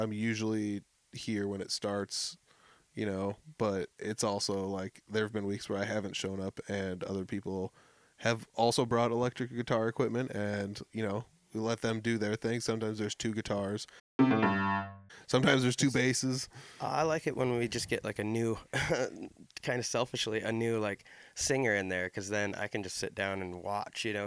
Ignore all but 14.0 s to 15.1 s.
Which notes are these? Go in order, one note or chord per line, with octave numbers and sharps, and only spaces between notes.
C3
A2
G2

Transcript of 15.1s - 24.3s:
Sometimes there's two basses. I like it when we just get like a new, kind of selfishly, a new like singer in there, because then I can just sit down and watch, you know.